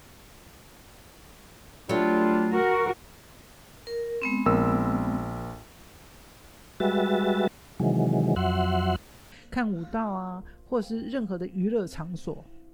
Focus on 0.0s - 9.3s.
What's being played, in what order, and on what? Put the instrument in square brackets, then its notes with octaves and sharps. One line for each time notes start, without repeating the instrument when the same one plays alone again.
[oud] F#3 A3 [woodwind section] G3 D4 F4
[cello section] F#4 A#4
[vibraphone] A#4
G#3 B3 C4
[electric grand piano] A#1 A#4 E6
[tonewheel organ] G3 G#3 F#4 B4 E5 A6
C3 D#3 E3 F#3 G#3
F2 F#3 E5 F#5 C6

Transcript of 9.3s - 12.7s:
看舞蹈啊，或者是任何的娱乐场所。